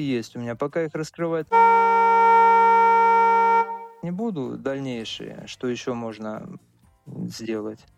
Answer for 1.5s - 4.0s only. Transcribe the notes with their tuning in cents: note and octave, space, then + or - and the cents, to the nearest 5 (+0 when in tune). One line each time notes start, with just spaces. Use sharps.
G3 +0 A#4 -25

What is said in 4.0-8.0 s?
не буду, дальнейшие, что еще можно сделать.